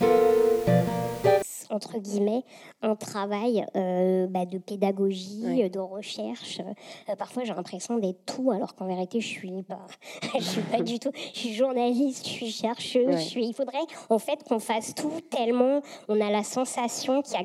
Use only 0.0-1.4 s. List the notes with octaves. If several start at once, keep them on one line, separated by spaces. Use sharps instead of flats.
A#3 B3 F4 A4 A#4
B2 F3 D5
A#3
G4 G#4 D5 F#5 G5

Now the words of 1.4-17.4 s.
entre guillemets, un travail euh, bah, de pédagogie, de recherche. Euh, parfois, j'ai l'impression d'être tout, alors qu'en vérité, je suis pas, je suis pas du tout. Je suis journaliste, je suis chercheuse. Je suis... Il faudrait en fait qu'on fasse tout tellement on a la sensation qu'il y a